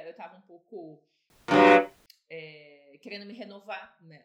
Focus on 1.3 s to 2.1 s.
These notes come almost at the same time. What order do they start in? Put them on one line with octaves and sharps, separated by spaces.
A#2 G2 F#3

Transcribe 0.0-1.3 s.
Eu estava um pouco